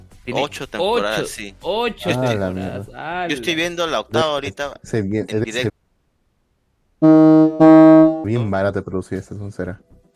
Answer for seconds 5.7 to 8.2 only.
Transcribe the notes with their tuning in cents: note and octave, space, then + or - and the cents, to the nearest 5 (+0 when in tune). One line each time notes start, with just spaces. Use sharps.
D#3 +15
D#3 +35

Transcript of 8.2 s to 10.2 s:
bien barato de producir, esta sincera.